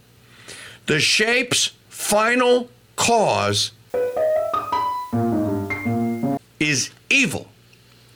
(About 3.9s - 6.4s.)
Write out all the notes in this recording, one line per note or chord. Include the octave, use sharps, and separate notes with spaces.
B4
D#5
E5
D#6
B5
A#2
G#2
G2
C7
A#2
C#3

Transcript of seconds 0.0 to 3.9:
The shape's final cause